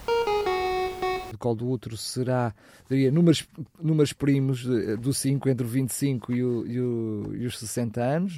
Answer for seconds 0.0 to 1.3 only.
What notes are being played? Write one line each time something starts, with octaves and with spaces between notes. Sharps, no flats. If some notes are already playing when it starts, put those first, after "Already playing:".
A#4
G#4
F#4
F#4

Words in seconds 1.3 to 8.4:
de colo do útero será, diria, números, números primos do 5 entre o 25 e, o, e, o, e os 60 anos,